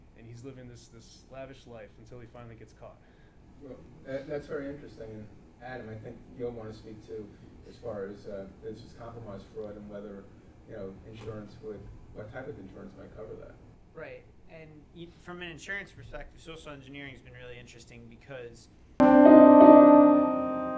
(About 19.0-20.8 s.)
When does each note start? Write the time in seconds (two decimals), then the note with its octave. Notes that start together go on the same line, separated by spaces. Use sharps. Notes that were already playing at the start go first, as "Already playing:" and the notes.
Already playing: C4 D4
19.25 D#4
19.61 D#4